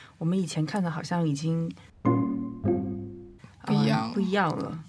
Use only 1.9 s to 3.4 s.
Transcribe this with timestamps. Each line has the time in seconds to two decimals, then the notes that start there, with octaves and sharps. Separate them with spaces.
2.05 A#2 G3 A#3 C#4 F4 C6
2.64 G#2 G3 C4 F4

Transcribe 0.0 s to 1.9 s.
我们以前看的好像已经、